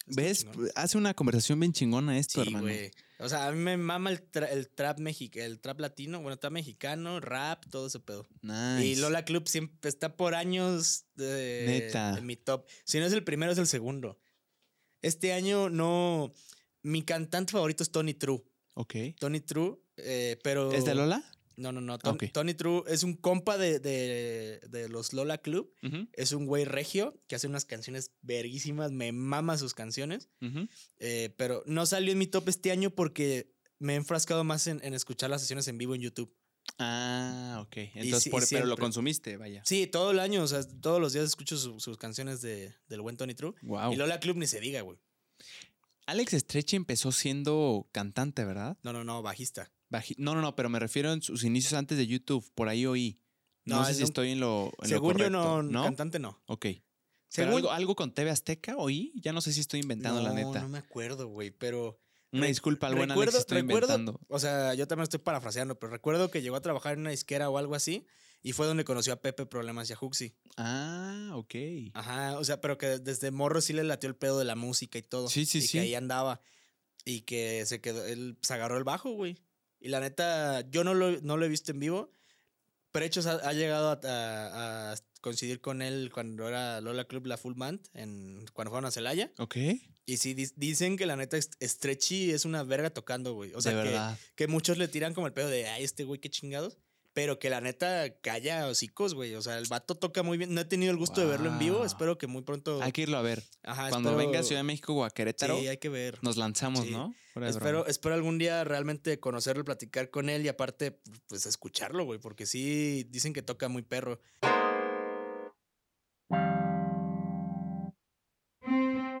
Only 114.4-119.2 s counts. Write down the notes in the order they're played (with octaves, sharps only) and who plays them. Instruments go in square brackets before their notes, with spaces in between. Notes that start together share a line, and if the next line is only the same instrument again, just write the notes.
[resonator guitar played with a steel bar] G3 G#3 A#3 B3 D#4 C5
[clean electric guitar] F2 D#3 G3 F5
[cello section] C4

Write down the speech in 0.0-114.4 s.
¿Ves? chingón. Hace una conversación bien chingona esto, Sí, hermano. O sea, a mí me mama el, tra- el trap mexicano, el trap latino, bueno, trap mexicano, rap, todo ese pedo. Nice. Y Lola Club siempre está por años de, Neta. en mi top. Si no es el primero, es el segundo. Este año no. Mi cantante favorito es Tony True. Ok. Tony True, eh, pero. ¿Es de Lola? No, no, no. Ton- Ok. Tony True es un compa de, de- de los Lola Club. Es un güey regio que hace unas canciones verguísimas. Me mama sus canciones. Eh, pero no salió en mi top este año porque me he enfrascado más en, en escuchar las sesiones en vivo en YouTube. Ah, ok. Entonces, sí- por- pero lo consumiste, vaya. Sí, todo el año, o sea, todos los días escucho su- sus canciones de, del buen Tony True. Wow. Y Lola Club ni se diga, güey. Alex Stretchy empezó siendo cantante, ¿verdad? No, no, no, bajista. Baji- no, no, no, pero me refiero en sus inicios antes de YouTube. Por ahí oí. No, No, sé es si un- estoy en lo, en lo Según yo, correcto, no, cantante no. Ok. Pero algo, algo con TV Azteca oí. Ya no sé si estoy inventando no, la neta. No me acuerdo, güey, pero. Una disculpa al buen Alex, recuerdo- estoy recuerdo- inventando. O sea, yo también estoy parafraseando, pero recuerdo que llegó a trabajar en una disquera o algo así y fue donde conoció a Pepe Problemas y a Juxi. Ah, ok. Ajá, o sea, pero que desde morro sí le latió el pedo de la música y todo. Sí, sí, y sí. que ahí andaba. Y que se quedó, él se agarró el bajo, güey. Y la neta, yo no lo, no lo he visto en vivo. Prechos ha, ha llegado a, a- a coincidir con él cuando era Lola Club, la Full Band, en, cuando fueron a Celaya. Ok. Y sí, dicen que la neta Stretchy es una verga tocando, güey. O sea, de que, verdad. que muchos le tiran como el pedo de, ay, este güey, qué chingados. Pero que la neta calla hocicos, güey. O sea, el vato toca muy bien. No he tenido el gusto de verlo en vivo. Espero que muy pronto. Hay que irlo a ver. Ajá, Cuando espero- venga a Ciudad de México o a Querétaro, Sí, hay que ver. nos lanzamos, Sí. ¿no? Espero algún día realmente conocerlo, platicar con él y aparte, pues escucharlo, güey. Porque sí dicen que toca muy perro.